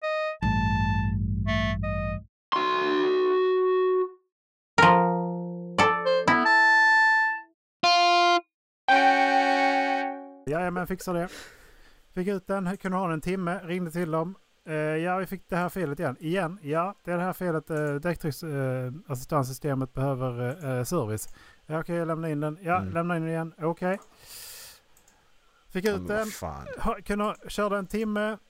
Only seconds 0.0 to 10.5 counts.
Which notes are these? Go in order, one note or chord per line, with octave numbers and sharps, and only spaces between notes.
D#5
A1 G2 A5
A3
D#5
F#4 C6
F3 A#4
A4 D5
C5
B3 E4
A5
F4
C#4 F#4 G5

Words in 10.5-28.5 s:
Ja, men fixar det. Fick ut den, kunde ha den en timme, ringde till dem. Eh, ja, vi fick det här felet igen. Igen? Ja, det är det här felet. Uh, Däcktrycksassistanssystemet behöver eh, service. Ja, okej, jag lämnar in den. Ja, Mm. lämna in den igen. Okej. Fick Ja, ut den. Ha, kunde, körde en timme.